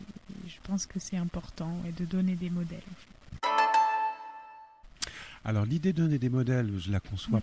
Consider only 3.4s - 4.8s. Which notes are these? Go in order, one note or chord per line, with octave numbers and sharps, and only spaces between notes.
A3 D4 A4 B5
A5
A5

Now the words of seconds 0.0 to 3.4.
je pense que c'est important et de donner des modèles.